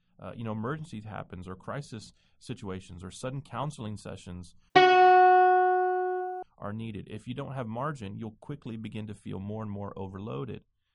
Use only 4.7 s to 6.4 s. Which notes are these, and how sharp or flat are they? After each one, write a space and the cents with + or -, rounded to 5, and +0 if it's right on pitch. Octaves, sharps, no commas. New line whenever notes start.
F#4 -15